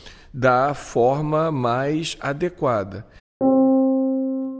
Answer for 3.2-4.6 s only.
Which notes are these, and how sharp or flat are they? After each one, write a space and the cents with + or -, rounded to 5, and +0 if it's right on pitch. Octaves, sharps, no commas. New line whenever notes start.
C4 +20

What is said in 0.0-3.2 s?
da forma mais adequada.